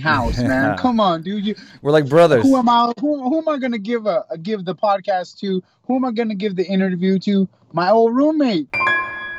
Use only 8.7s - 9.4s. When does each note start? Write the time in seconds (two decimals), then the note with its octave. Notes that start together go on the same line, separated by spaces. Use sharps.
8.74 D7
8.80 C6
8.87 G#6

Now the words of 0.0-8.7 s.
house, Yeah. man. Come on, dude. You, We're like brothers. who am I? Who, who am I gonna give a, a give the podcast to? Who am I gonna give the interview to? My old roommate.